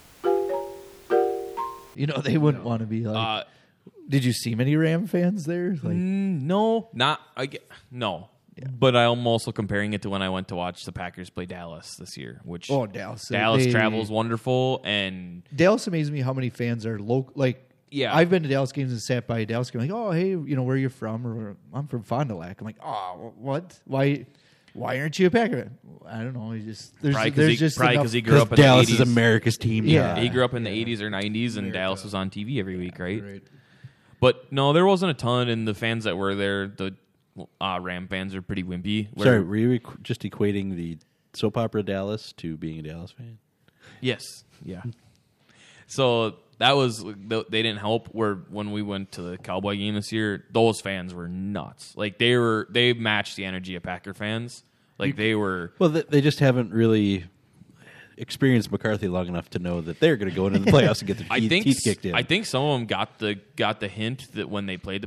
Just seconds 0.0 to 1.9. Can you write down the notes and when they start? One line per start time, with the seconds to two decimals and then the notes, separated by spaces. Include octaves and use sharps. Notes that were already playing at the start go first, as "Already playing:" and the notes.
0.24 F4 G4 B4 F5 G#5
0.49 C#5 G#5 A#5
1.10 F4 G4 G#4 A#4 D5 F#5
1.57 A#5 C6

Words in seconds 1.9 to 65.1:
You know, they wouldn't want to be like. uh, did you see many Ram fans there? Like, mm, no, not I get no. But I'm also comparing it to when I went to watch the Packers play Dallas this year, which oh, Dallas. Dallas they- travels wonderful, and Dallas amazes me how many fans are local. Like, Yeah. I've been to Dallas games and sat by a Dallas game. Like, oh, hey, you know, where you're you from? Or I'm from Fond du Lac. I'm like, oh, what? Why? Why aren't you a Packer? I don't know. You just there's Probably 'cause there's he- just probably enough- 'cause he grew up in Dallas the is 80s. America's team. Yeah. guy. he grew up in the 80s or 90s, and Dallas was on TV every week, right? Right. But no, there wasn't a ton, and the fans that were there, the uh, Ram fans are pretty wimpy. Where- Sorry, were you equ- just equating the soap opera Dallas to being a Dallas fan? Yes. Yeah. so that was they didn't help. Where when we went to the Cowboy game this year, those fans were nuts. Like they were, they matched the energy of Packer fans. Like they were. Well, th- they just haven't really experienced McCarthy long enough to know that they're going to go into the playoffs and get their I teeth, think teeth kicked in. I think some of them got the got the hint that when they played the